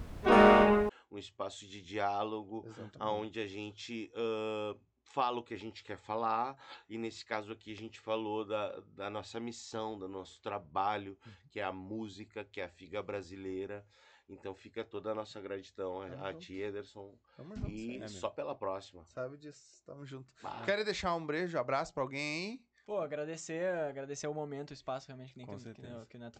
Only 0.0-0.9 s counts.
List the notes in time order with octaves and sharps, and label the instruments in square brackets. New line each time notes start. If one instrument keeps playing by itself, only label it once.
[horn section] G3 A#3 D#4 F#4 [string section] G#3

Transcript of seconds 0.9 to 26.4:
um espaço de diálogo, Exatamente. onde a gente ah, fala o que a gente quer falar, e nesse caso aqui a gente falou da, da nossa missão, do nosso trabalho, que é a música, que é a figa brasileira, Então fica toda a nossa gratidão a, Tamo a ti, Ederson. Tamo junto, E mesmo. só pela próxima. Sabe disso, tamo junto. Bah. Quero deixar um beijo, abraço pra alguém aí. Pô, agradecer, agradecer o momento, o espaço, realmente, que nem que, que, que o Neto